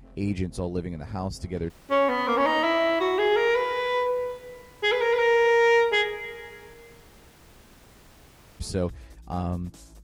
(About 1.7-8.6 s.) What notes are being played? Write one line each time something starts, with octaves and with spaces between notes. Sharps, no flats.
C#4
B3
A#3
C#4
D#4
E4
F#4
G#4
A#4
B4
G#4
B4
A#4
B4
A#4
G#4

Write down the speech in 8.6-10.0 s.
So um,